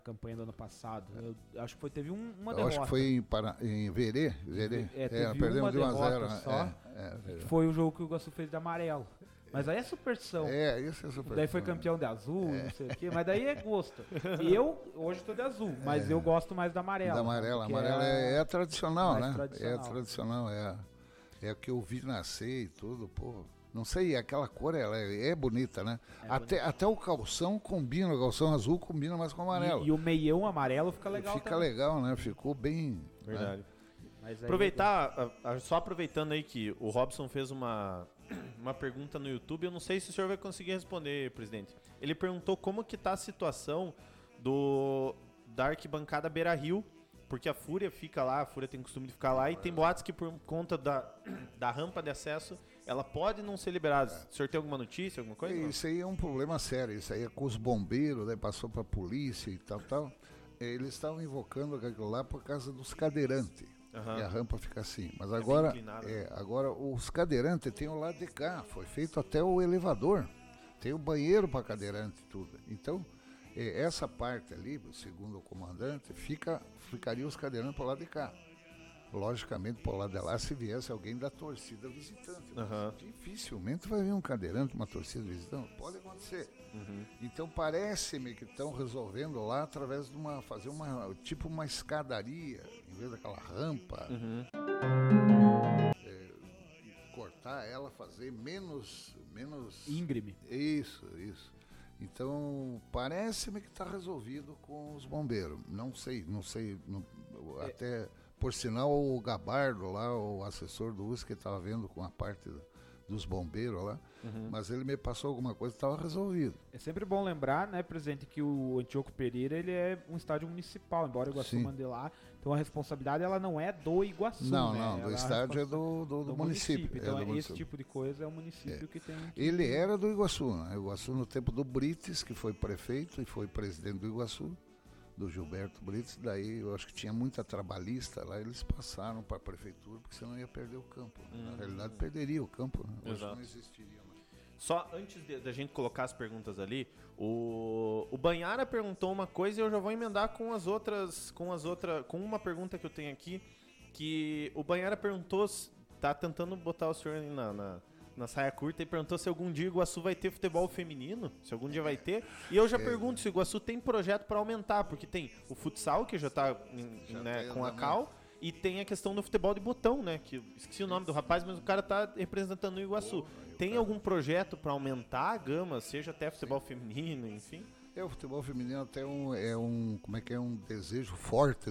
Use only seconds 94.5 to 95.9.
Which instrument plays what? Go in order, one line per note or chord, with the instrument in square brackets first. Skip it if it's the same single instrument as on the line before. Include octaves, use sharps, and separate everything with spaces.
[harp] D4
G4
C3
G#3
A#2
G#5
D#3
G#4